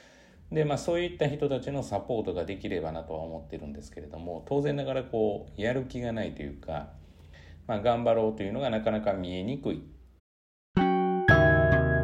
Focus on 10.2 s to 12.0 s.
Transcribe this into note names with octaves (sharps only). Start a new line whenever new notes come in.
F#3 C#4 F#4 G5
D#2 G#2 C#3 E5 G#6
C3